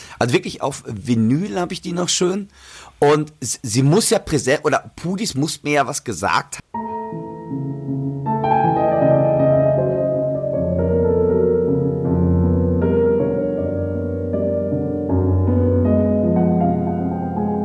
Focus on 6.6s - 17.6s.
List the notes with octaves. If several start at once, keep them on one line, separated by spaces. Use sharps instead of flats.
A3 A#5
E3
C#3
C#3
A3 A5
G5
G#5
E3
D#5
D5
C#3 D#5
C#3 D#5
E5
D#5
F#3 C5
D#5
C#3 D#5
D5
F2 C#5
A#4
B3
A4
F#3 A#4
C#3
F2
B3
G3 A#4
D3 C#5
F#2 D5
B3
G3 D5
D3
F#2
B3
G#3 D#5
F3
F#5
C3 F5
F#5
C4
G5
G#3 G#5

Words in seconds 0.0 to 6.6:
Also wirklich auf Vinyl habe ich die noch schön. Und sie muss ja präsent, oder Pudis muss mir ja was gesagt